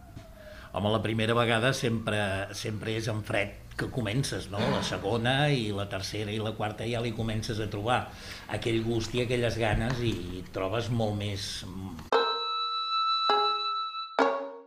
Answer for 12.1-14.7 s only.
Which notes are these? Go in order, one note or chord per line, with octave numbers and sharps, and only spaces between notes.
A#4 C5 E6
G#4
C#4 A#4 C#5